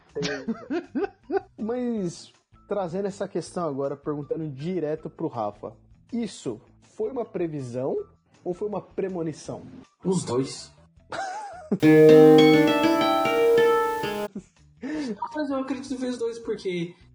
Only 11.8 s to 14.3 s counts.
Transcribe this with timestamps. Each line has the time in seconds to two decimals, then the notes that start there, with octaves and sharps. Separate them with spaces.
11.83 D#3
12.09 C4
12.38 C#6
12.53 D4
12.67 E5
12.83 E4
13.01 G5
13.25 A#4
13.57 A4
14.03 G#3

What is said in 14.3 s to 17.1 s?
Mas eu acredito ver os dois porque